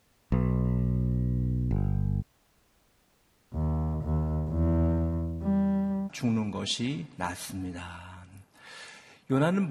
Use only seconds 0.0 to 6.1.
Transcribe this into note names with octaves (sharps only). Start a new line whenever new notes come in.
B1
G1
D#2
D#2
E2
G3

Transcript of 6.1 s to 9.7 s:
죽는 것이 낫습니다. 요나는